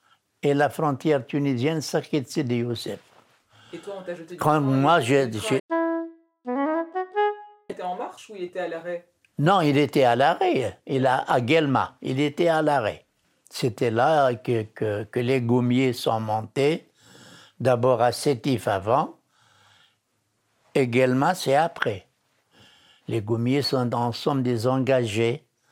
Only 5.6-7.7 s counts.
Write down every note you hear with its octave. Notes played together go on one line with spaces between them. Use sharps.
E4
B3
C#4
D#4
E4
F#4
G#4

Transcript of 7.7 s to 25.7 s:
était en marche ou il était à l'arrêt Non, il était à l'arrêt. Il a, à Guelma, il était à l'arrêt. C'était là que, que, que les goumiers sont montés. D'abord à Sétif avant, et Guelma, c'est après. Les goumiers sont en somme des engagés